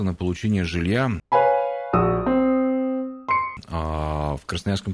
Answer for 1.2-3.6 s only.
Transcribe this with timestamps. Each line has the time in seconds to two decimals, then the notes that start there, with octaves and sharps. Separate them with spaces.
1.32 B4 C#5 F5 G#5 B5
1.93 A#1 F#4 D#6 E6
2.26 C4
3.29 C6 C#7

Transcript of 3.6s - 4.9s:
а, в Красноярском